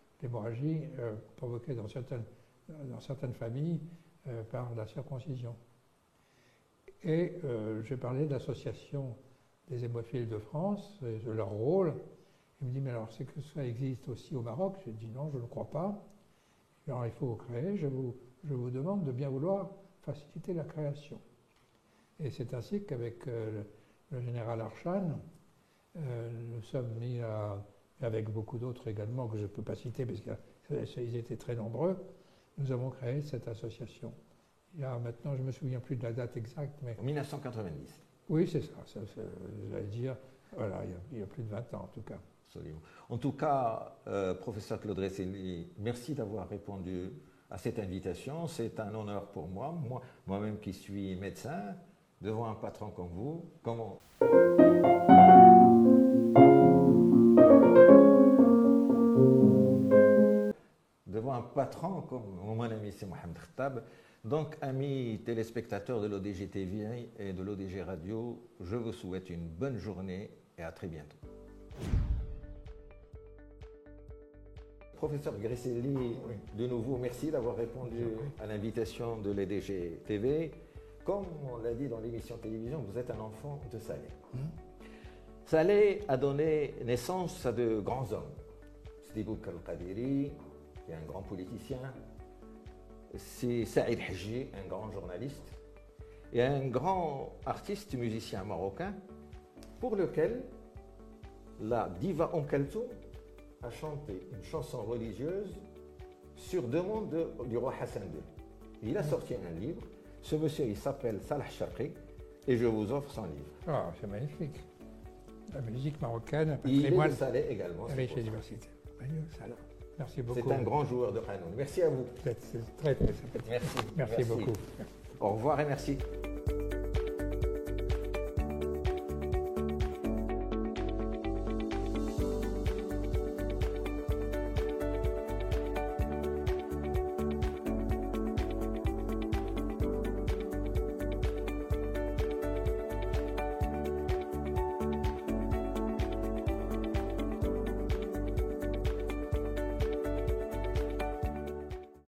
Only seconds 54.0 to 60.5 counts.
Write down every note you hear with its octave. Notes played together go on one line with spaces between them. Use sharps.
A#4
F3 C5
F3 D#4 D#5
F3 F4 F5
F#2 F#5
F5
F#4 F#5
A#2
A#2
C4
A#2
C#3 F4 F5
F2
A#2
A#2
A#3 D#4 D#5
C#4 C#5
F3 A#4
C5
G#3 C#4 C#5
C4
A#3
C#4
A#3
C3
G#2
C4
G#3 C5
G#3